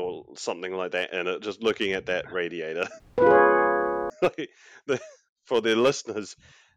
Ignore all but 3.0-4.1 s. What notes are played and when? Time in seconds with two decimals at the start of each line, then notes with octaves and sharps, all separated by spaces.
3.18 B4
3.22 F4
3.26 G#4
3.31 C#5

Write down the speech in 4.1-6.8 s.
like the, for the listeners,